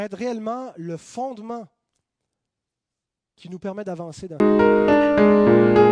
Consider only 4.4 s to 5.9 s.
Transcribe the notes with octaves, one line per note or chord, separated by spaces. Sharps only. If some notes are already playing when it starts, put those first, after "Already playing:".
Already playing: G#3 D#4 F#4
A#4
D4
G#3
A#2
G#4